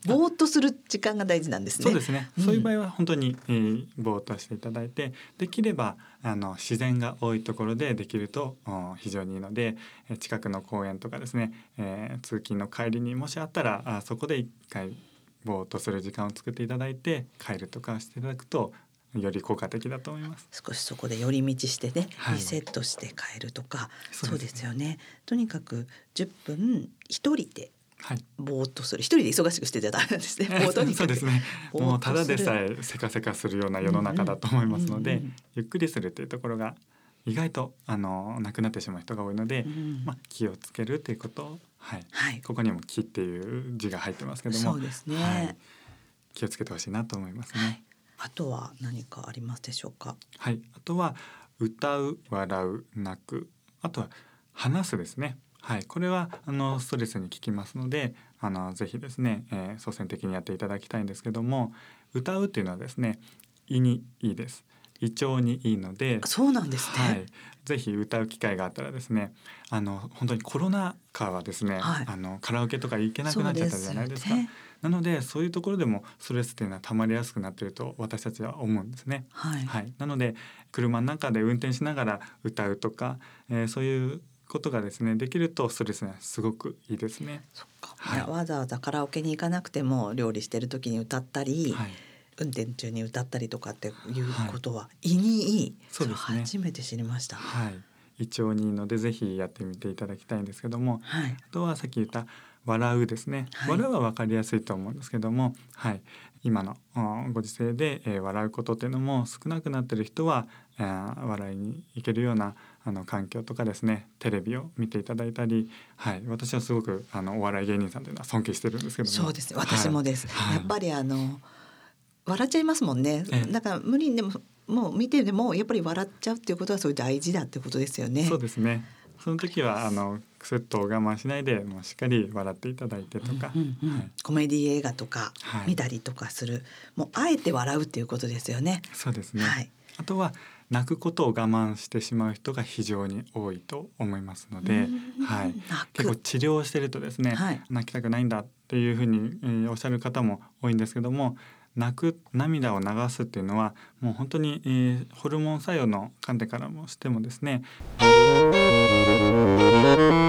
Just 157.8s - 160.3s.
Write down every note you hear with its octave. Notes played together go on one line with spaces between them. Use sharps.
A#2 A#4
B2
C#3
D#3
G3 C#5
A#2
G#2
G#2
A#2
G#2
A#2
G2
G#2 A#4
A#2
C#3
D#3
E3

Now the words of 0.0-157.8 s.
ぼーっとする時間が大事なんですね。そうですね。うん、そういう場合は本当に、えー、ぼーっとしていただいて、できればあの自然が多いところでできると非常にいいので、近くの公園とかですね、えー、通勤の帰りにもしあったらあそこで一回ぼーっとする時間を作っていただいて帰るとかしていただくとより効果的だと思います。少しそこで寄り道してね、はい、リセットして変えるとかそうですよね。とにかく10分一人ではい、ぼーっとする。一人で忙しくしてちゃダメなんですね。そうですね。もうただでさえせかせかするような世の中だと思いますので、うんうん、ゆっくりするっていうところが意外とあのなくなってしまう人が多いので、うん、まあ気をつけるっていうことを、はい、はい、ここにも気っていう字が入ってますけども、そうですね。はい、気をつけてほしいなと思いますね。はいあとは何かありますでしょうか？はい、あとは歌う、笑う、泣く、あとは話すですね。はい、これはあのストレスに効きますので、あのぜひですね、えー、率先的にやっていただきたいんですけども、歌うっていうのはですね、胃にいいです。胃腸にいいのでそうなんですね、はい、ぜひ歌う機会があったらですねあの本当にコロナ禍はですね、はい、あのカラオケとか行けなくなっちゃったじゃないですか。なのでそういうところでもストレスっていうのは溜まりやすくなっていると私たちは思うんですね。はい、はい、なので車の中で運転しながら歌うとか、えー、そういうことがですねできるとストレスがすごくいいですね。そっか、はい、わざわざカラオケに行かなくても料理してる時に歌ったり、はい、運転中に歌ったりとかっていうことは胃にいい、そうですね初めて知りました。はい。胃腸にいいのでぜひやってみていただきたいんですけども、はい、あとはさっき言った笑うですね、はい、笑うは分かりやすいと思うんですけども、はい、今のご時世で、えー、笑うことっていうのも少なくなってる人は、えー、笑いにいけるようなあの環境とかですねテレビを見ていただいたり、はい、私はすごくあのお笑い芸人さんというのは尊敬してるんですけどそうです。私もです、はい、やっぱりあの笑っちゃいますもんね。だから無理にでももう見てでもやっぱり笑っちゃうっていうことはそういう大事だってことですよね。そうですね。その時はあのクスッと我慢しないでもうしっかり笑っていただいてとか、うんうんうん。はい、コメディ映画とか見たりとかする、はい、もうあえて笑うっていうことですよね。そうですね、はい、あとは泣くことを我慢してしまう人が非常に多いと思いますので、はい、結構治療してるとですね、はい、泣きたくないんだっていうふうに、えー、おっしゃる方も多いんですけども泣く涙を流すっていうのはもう本当に、えー、ホルモン作用の観点からもしてもですね、